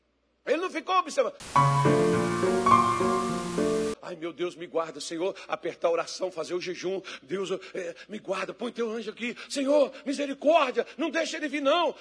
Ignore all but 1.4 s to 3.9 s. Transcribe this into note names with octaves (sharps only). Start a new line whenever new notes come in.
C#3 B5 C#6
F3 A3 D4
A#2
F#3 A#3
C#6
A#2 C6 D6
F#3 A#3
F3
A3 D4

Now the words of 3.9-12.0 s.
Ai, meu Deus, me guarda, Senhor. Apertar a oração, fazer o jejum. Deus, é, me guarda, põe teu anjo aqui. Senhor, misericórdia, não deixa ele vir, não.